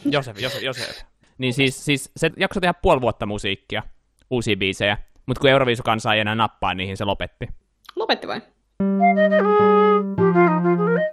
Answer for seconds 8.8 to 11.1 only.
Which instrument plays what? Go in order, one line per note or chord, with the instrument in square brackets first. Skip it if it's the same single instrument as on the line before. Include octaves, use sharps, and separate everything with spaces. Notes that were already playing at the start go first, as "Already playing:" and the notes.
Already playing: [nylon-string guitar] G3
[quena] F5
D#5
D#5
G4
G#4
[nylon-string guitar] G3
[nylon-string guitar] F3 [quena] G4
[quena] F4
D#4
F4
G#4
A#4
D#5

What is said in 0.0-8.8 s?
Josef, Josef, Josef. Niin siis, siis se jaksoi tehdä puoli vuotta musiikkia, uusia biisejä, mutta kun Euroviisu kanssa ei enää nappaa niihin, se lopetti. Lopetti vai?